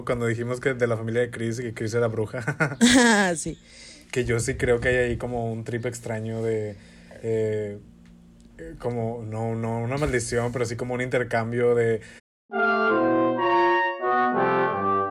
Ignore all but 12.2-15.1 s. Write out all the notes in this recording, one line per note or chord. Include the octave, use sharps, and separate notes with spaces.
A3 G4 F5
B2 E4 F#4 C5
F4 C#5 A#5
B3 F#4 D#5
C3 F3 G3 A3 F4 G4
G2 G4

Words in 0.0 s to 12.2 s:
Cuando dijimos que de la familia de Chris y que Chris era bruja. sí. que yo sí creo que hay ahí como un trip extraño de eh, como no no una maldición pero sí como un intercambio de